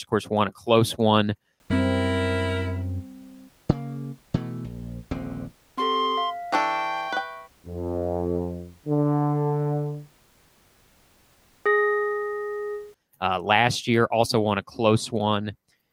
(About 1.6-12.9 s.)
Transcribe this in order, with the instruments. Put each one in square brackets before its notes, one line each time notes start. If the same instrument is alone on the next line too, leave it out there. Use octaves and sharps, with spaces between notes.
[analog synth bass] F#2 [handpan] G3 C4 [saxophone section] E4 A#4
[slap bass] C#3 A#3
B2 E3 A3
A#1
D#1 A#1 D3 C4
[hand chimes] C4 G4 A4 [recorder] C6
[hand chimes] F5
[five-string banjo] E3 D4 A4 [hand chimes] E5 C#6 [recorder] G5
[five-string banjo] B4 G5
[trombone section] F2
D3
[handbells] G#4 A#6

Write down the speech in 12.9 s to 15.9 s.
uh, last year. Also won a close one